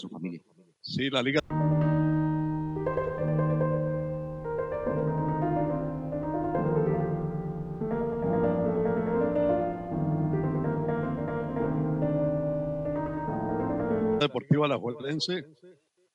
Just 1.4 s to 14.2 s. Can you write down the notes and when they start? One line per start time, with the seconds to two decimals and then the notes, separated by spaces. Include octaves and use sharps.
1.50 D#2 D#3 D#4
1.60 D4
1.71 D4
1.81 D#4
2.76 G4
2.86 C5
2.97 C5
3.07 C5
3.18 D#3 D5
3.22 D#2
3.28 D5
3.39 C5
3.50 D5
3.61 C5
4.44 A#4
4.58 C5
4.72 D5
4.86 D2 C3 D#3 C5
4.96 A#4
5.07 D#4
5.18 D#4
5.28 D#4
5.42 F4
5.56 D4
5.70 C4
6.12 D4
6.23 D#4
6.34 F4
6.44 F4
6.54 D#2 D3 F3 C5
6.64 A#4
6.76 A4
6.86 G4
6.93 F4
7.00 G4
7.81 A3
7.91 A#3
8.01 A#3
8.12 A#3
8.22 A1 G2 F3 A#3
8.33 A#3
8.44 D4
8.54 D4
8.65 A3
8.75 A3
8.85 A#3
8.96 A3
9.07 A#3
9.14 C4
9.21 D4
9.35 D4
9.49 F4
9.91 G1 F2 D#3
10.33 G4
10.43 C4
10.55 C4
10.64 A#3
10.75 A#3
10.88 A#3
11.03 C4
11.17 D4
11.28 A#3
11.49 C4
11.56 A#3
11.59 D2 C3 D#3 C4
12.02 D4
12.85 D4
12.96 D#4
13.06 D#4
13.17 D#4
13.27 A#1 A2 F3
13.49 A#3
13.60 C4
13.69 D4
13.80 A#3
13.90 A3
14.01 A3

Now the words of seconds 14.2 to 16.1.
Deportiva La Juelense